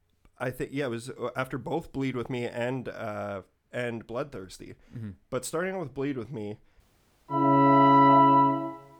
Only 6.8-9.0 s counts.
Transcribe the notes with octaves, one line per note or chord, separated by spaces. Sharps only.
C#3 E4 E5 B5